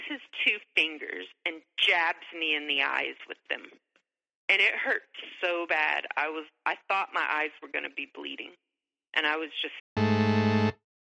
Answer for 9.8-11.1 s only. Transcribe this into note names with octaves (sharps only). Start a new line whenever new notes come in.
G#2 A3